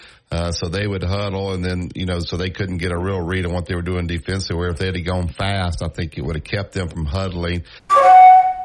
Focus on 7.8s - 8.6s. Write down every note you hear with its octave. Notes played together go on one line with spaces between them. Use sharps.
D6
C#5
F#5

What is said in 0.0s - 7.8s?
Uh, so they would huddle and then, you know, so they couldn't get a real read on what they were doing defensively. Where if they had gone fast, I think it would have kept them from huddling.